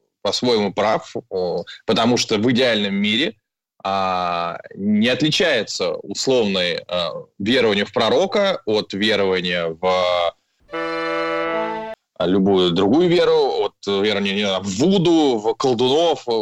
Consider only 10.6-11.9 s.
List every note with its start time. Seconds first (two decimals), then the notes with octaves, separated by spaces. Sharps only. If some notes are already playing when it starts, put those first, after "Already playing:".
10.73 E3 D5
11.48 A3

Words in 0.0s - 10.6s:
по-своему прав, э, потому что в идеальном мире э, не отличается условное э, верование в пророка от верования в